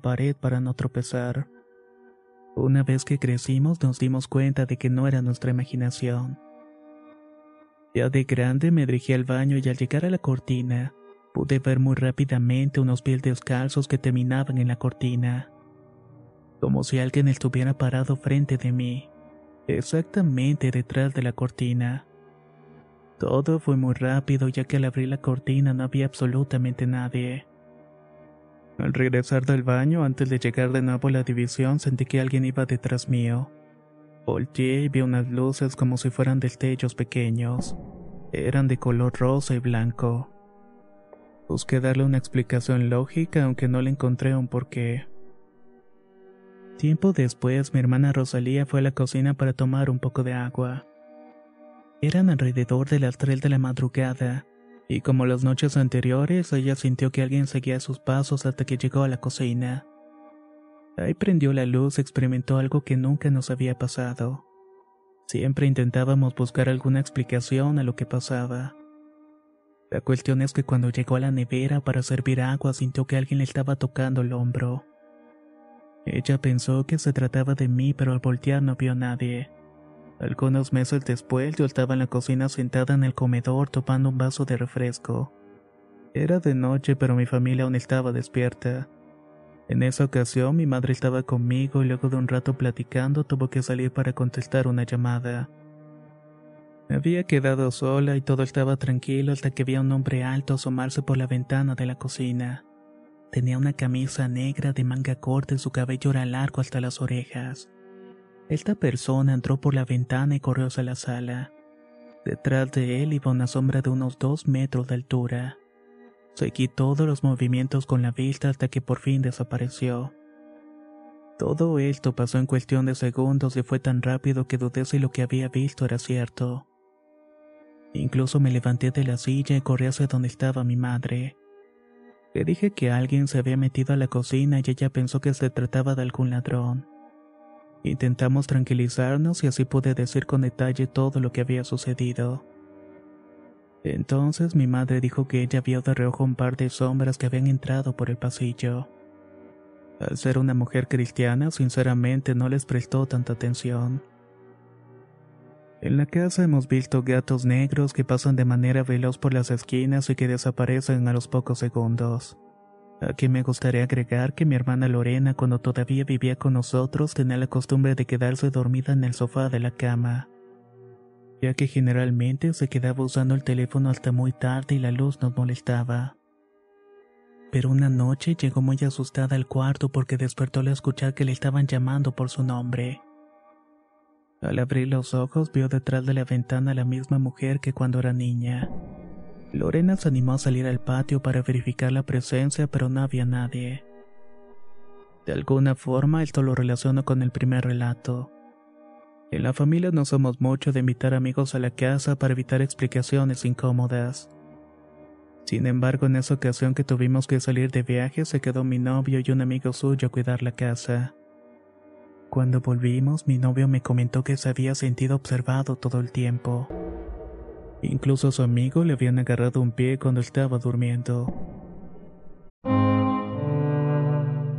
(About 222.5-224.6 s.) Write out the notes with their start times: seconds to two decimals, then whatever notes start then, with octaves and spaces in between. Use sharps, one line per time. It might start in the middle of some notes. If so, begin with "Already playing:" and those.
222.65 G#2 C4
223.33 B2 D3